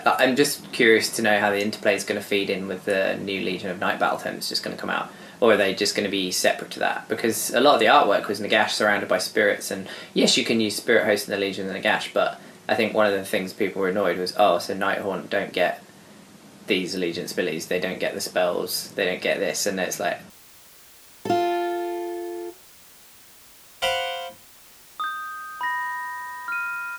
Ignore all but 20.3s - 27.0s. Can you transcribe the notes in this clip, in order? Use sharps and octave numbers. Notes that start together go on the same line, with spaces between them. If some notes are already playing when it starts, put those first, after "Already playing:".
F4 A4
C5 F5 F#5 B5 D6
D#6 G6
B5 A#6
F6 D#7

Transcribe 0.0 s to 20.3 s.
I'm just curious to know how the interplay is going to feed in with the new Legion of Night Battle that's just going to come out, or are they just going to be separate to that? Because a lot of the artwork was Nagash surrounded by spirits, and yes, you can use Spirit Host in the Legion and Nagash, but I think one of the things people were annoyed was, oh, so Nighthaunt don't get these allegiance abilities, they don't get the spells, they don't get this, and it's like,